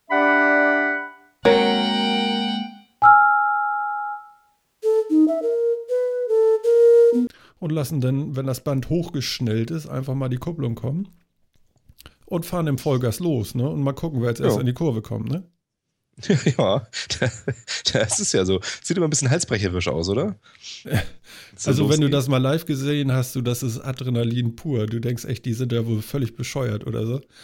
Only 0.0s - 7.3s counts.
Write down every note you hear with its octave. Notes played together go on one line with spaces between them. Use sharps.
D4 G4 D5 E5 F#5 B5
F#3 G#3 A#3 C4 A#4 F#5 G5
G#5 E6 F6
A4
D#4
E5
A#4
B4
A4
A#4
B3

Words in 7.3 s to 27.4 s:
und lassen dann, wenn das Band hochgeschnellt ist, einfach mal die Kupplung kommen und fahren im Vollgas los, ne? Und mal gucken, wer jetzt erst Ja. in die Kurve kommt, ne? ja, das ist ja so. Sieht immer ein bisschen halsbrecherisch aus, oder? So Also wenn du das mal live gesehen hast, du, das ist Adrenalin pur. Du denkst echt, die sind ja wohl völlig bescheuert oder so.